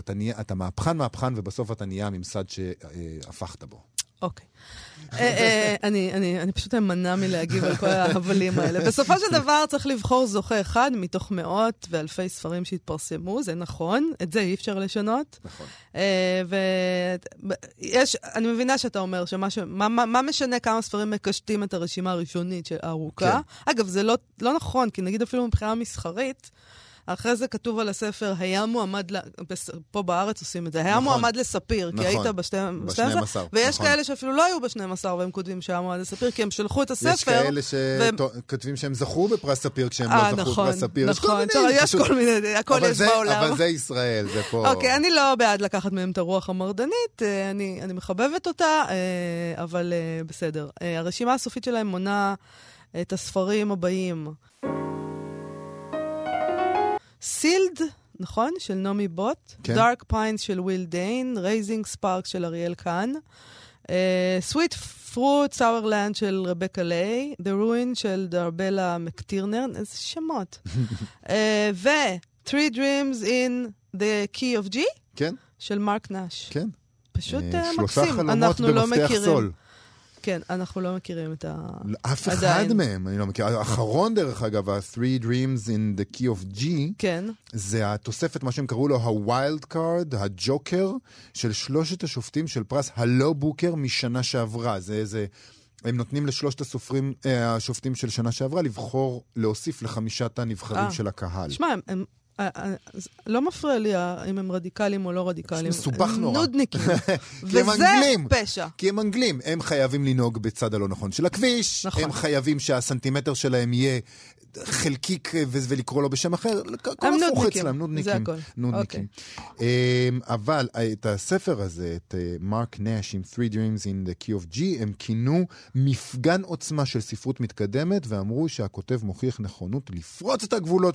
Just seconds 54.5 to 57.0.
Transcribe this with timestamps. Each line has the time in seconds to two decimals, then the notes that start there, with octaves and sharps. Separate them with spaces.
54.63 F#2 D#3 G#3 C#4 C#5
55.93 D#4 D#5
56.26 F#5
56.33 F5
56.41 D#5
56.48 F4 F5
56.58 F#4 F#5
56.75 G#4 G#5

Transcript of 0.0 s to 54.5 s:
אתה, אתה מהפכן מהפכן ובסוף אתה נהיה הממסד שהפכת בו. אוקיי. אה, אה, אני, פשוט אמנע מלהגיב על כל ההבלים האלה. בסופו של דבר צריך לבחור זוכה אחד מתוך מאות ואלפי ספרים שהתפרסמו, זה נכון, את זה אי אפשר לשנות. נכון. ויש, אני מבינה שאתה אומר שמה משנה כמה ספרים מקשטים את הרשימה הראשונית הארוכה? כן. אגב, זה לא, לא נכון, כי נגיד אפילו מבחינה מסחרית, אחרי זה כתוב על הספר, היה מועמד, פה בארץ עושים את זה, היה נכון. מועמד לספיר, כי נכון. היית בשתי- ב-12, ב-12, ויש נכון. כאלה שאפילו לא היו ב-12 והם כותבים שהיה מועמד לספיר, כי הם שלחו את הספר. יש כאלה והם- שכותבים שהם זכו בפרס ספיר כשהם אה, לא זכו נכון, בפרס ספיר. יש כל נכון, מיני, יש כל מיני, הכל יש זה- בעולם. אבל זה ישראל, זה פה... אוקיי, אני לא בעד לקחת מהם את הרוח המרדנית, אה, אני, אני מחבבת אותה, אה, אבל בסדר. הרשימה הסופית שלהם מונה את הספרים הבאים: